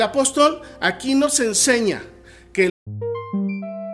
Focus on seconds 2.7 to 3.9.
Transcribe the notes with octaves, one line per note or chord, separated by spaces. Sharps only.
G#2
A#4
C6
G3
D7
E5